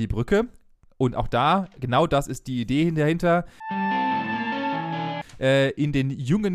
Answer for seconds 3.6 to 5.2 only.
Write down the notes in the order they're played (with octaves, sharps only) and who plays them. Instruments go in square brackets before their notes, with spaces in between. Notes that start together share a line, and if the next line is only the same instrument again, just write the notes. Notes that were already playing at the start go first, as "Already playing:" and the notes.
Already playing: [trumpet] A5
[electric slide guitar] G3
C4
A2
A#3
C#4
[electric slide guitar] E3 [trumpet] G#5
[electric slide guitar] D4